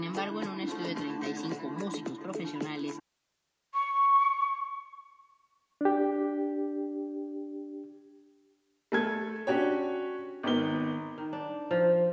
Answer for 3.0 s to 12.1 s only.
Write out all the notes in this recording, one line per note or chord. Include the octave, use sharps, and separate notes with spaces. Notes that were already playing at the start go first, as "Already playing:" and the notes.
C#6
D4 G4
A3 A4 G#6
C#4 D4 F#4 G4 C#5
G#1 D#3 B3 G7
D#3
D4
F3